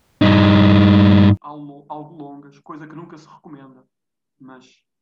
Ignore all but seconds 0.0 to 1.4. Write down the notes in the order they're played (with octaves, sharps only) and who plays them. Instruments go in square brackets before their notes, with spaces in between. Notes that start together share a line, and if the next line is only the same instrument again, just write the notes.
[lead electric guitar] G2 D#4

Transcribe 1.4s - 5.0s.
algo longas, coisa que nunca se recomenda, mas